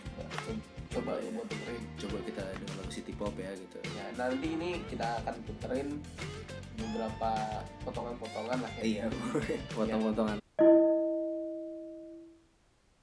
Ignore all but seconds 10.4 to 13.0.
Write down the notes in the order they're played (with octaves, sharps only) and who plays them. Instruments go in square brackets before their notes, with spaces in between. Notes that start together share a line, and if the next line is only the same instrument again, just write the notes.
[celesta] E4 D#5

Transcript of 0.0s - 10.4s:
coba coba, lu buat dengerin. Coba kita denger lagu city pop ya gitu. Ya nanti ini kita akan puterin beberapa potongan-potongan lah ya. Iya, potong-potongan